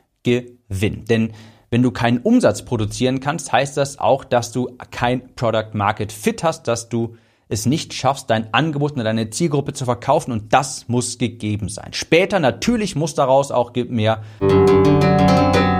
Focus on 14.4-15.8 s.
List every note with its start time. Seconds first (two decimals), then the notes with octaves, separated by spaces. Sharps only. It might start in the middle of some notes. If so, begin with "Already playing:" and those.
Already playing: G2 D3
14.49 F#2
14.67 F#2
14.85 D3
15.01 F#3
15.18 F#2
15.28 C4 C5
15.37 F#2
15.53 F#3 B3 B4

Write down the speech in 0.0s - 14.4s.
Gewinn. Denn wenn du keinen Umsatz produzieren kannst, heißt das auch, dass du kein Product Market Fit hast, dass du es nicht schaffst, dein Angebot an deine Zielgruppe zu verkaufen und das muss gegeben sein. Später natürlich muss daraus auch mehr,